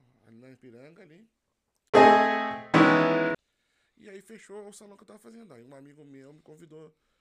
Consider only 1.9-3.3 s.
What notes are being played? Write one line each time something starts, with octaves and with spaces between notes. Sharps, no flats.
A3 C4 G#4 A4 D#5 G#5
D#3 E3 G#3 B3 C#4 E4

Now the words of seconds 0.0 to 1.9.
ali na Ipiranga ali.